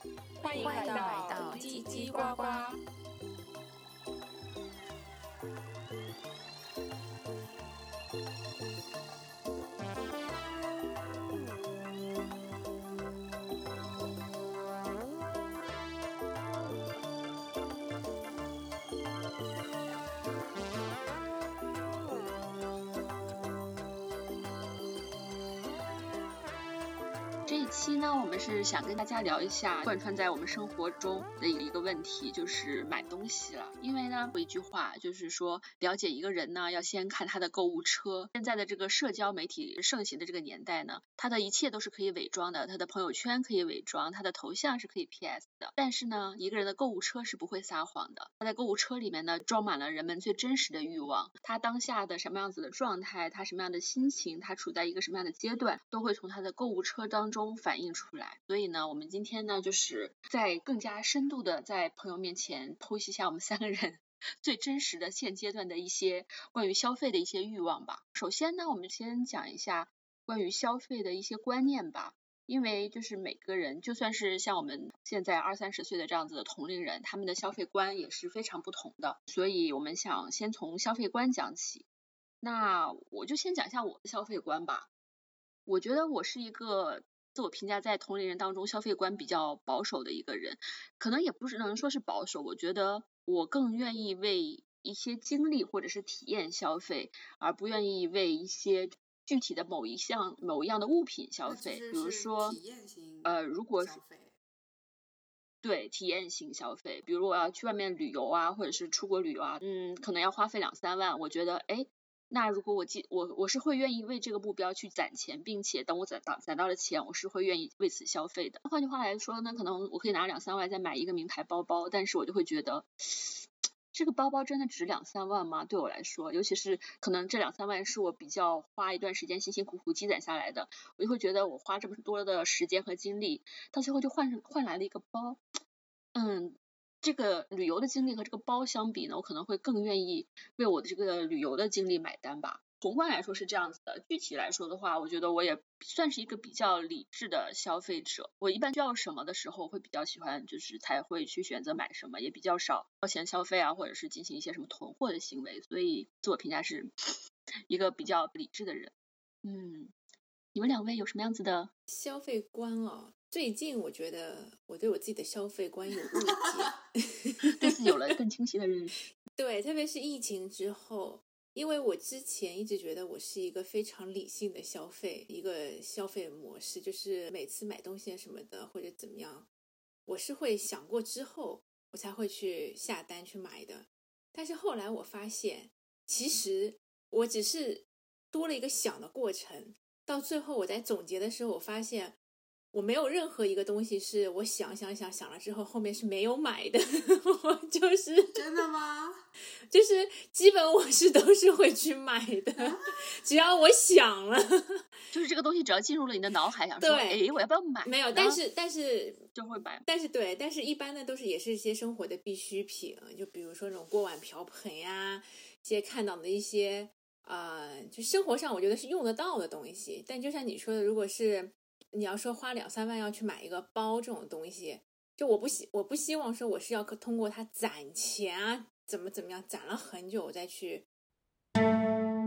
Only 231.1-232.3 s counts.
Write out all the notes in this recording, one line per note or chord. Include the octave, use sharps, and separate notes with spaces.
A3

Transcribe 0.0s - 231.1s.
欢迎来到叽叽呱呱。想跟大家聊一下贯穿在我们生活中的一个问题，就是买东西了。因为呢，有一句话就是说，了解一个人呢，要先看他的购物车。现在的这个社交媒体盛行的这个年代呢，他的一切都是可以伪装的，他的朋友圈可以伪装，他的头像是可以 PS 的。但是呢，一个人的购物车是不会撒谎的。他在购物车里面呢，装满了人们最真实的欲望。他当下的什么样子的状态，他什么样的心情，他处在一个什么样的阶段，都会从他的购物车当中反。映出来，所以所以呢，我们今天呢，就是在更加深度的在朋友面前剖析一下我们三个人最真实的现阶段的一些关于消费的一些欲望吧。首先呢，我们先讲一下关于消费的一些观念吧，因为就是每个人，就算是像我们现在二三十岁的这样子的同龄人，他们的消费观也是非常不同的，所以我们想先从消费观讲起。那我就先讲一下我的消费观吧。我觉得我是一个。自我评价在同龄人当中消费观比较保守的一个人，可能也不是能说是保守。我觉得我更愿意为一些经历或者是体验消费，而不愿意为一些具体的某一项某一样的物品消费。比如说，呃，如果是对体验型消费，比如我要去外面旅游啊，或者是出国旅游啊，嗯，可能要花费两三万，我觉得，哎。那如果我记我我是会愿意为这个目标去攒钱，并且等我攒到攒到了钱，我是会愿意为此消费的。换句话来说呢，可能我可以拿两三万再买一个名牌包包，但是我就会觉得这个包包真的值两三万吗？对我来说，尤其是可能这两三万是我比较花一段时间辛辛苦苦积攒下来的，我就会觉得我花这么多的时间和精力，到最后就换换来了一个包，嗯。这个旅游的经历和这个包相比呢，我可能会更愿意为我的这个旅游的经历买单吧。宏观来说是这样子的，具体来说的话，我觉得我也算是一个比较理智的消费者。我一般需要什么的时候，会比较喜欢，就是才会去选择买什么，也比较少超前消费啊，或者是进行一些什么囤货的行为。所以自我评价是一个比较理智的人。嗯，你们两位有什么样子的消费观啊？最近我觉得我对我自己的消费观有误解，对此有了更清晰的认识。对，特别是疫情之后，因为我之前一直觉得我是一个非常理性的消费一个消费模式，就是每次买东西什么的或者怎么样，我是会想过之后我才会去下单去买的。但是后来我发现，其实我只是多了一个想的过程，到最后我在总结的时候，我发现。我没有任何一个东西是我想想想想了之后后面是没有买的，我就是真的吗？就是基本我是都是会去买的，只要我想了，就是这个东西只要进入了你的脑海，想说哎我要不要买？没有，但是但是就会买。但是对，但是一般的都是也是一些生活的必需品，就比如说那种锅碗瓢盆呀，一些看到的一些啊，就生活上我觉得是用得到的东西。但就像你说的，如果是你要说花两三万要去买一个包这种东西，就我不希我不希望说我是要通过它攒钱啊，怎么怎么样攒了很久再去